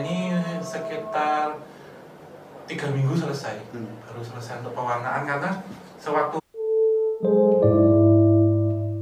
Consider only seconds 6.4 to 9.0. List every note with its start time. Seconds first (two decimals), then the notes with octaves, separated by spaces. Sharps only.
6.57 A4
7.23 F#3 G#3 C5
7.63 G#2 E4 D5